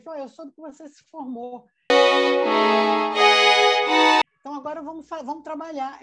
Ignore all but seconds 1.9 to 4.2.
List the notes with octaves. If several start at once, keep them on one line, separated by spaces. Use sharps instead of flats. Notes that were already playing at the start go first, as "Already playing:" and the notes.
Already playing: C#4 F#4 B4 D#5
A3 D#4 G#4
G#4 B4 D#5 F#5
D#4 F#4 B4 F#5 A5